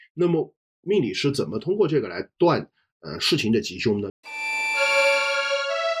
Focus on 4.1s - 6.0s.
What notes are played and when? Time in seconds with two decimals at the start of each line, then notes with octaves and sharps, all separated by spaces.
4.30 A5 D7
4.72 C#5 F6
5.67 E5